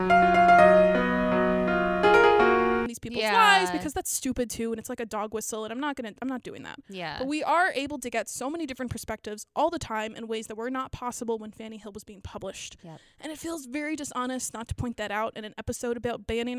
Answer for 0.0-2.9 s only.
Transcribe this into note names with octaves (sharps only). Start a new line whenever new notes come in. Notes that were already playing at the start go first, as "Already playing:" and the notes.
Already playing: F#3
F5
F4
F5
F5
F#3 D#5
B3
F#3
F4
F4 G#4
A#4
G#4
A#3 F#4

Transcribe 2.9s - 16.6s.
these people's lives because that's stupid too and it's like a dog whistle and I'm not going to I'm not doing that. Yeah. But we are able to get so many different perspectives all the time in ways that were not possible when Fanny Hill was being published. Yep. And it feels very dishonest not to point that out in an episode about banning